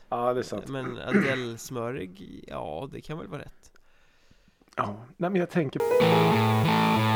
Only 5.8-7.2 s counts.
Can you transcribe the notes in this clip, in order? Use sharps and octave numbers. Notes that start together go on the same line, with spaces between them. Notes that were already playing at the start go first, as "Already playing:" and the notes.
Already playing: G#4 A#4
B4
E3 A3
G#4
A2
E3 A3
A2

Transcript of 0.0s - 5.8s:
Ja, det är sant. Men Adele-smörig, ja det kan väl vara rätt Ja, nej, men jag tänker